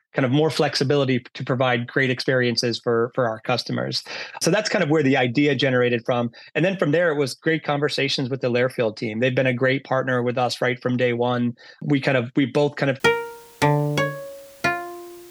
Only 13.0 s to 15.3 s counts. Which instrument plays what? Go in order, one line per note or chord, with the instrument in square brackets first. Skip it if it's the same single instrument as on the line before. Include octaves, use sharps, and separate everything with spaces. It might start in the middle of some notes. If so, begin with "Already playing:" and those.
[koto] A#4
D3
C#5
F4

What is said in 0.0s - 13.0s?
kind of more flexibility to provide great experiences for for our customers. So that's kind of where the idea generated from. And then from there, it was great conversations with the Learfield team. They've been a great partner with us right from day one. We kind of we both kind of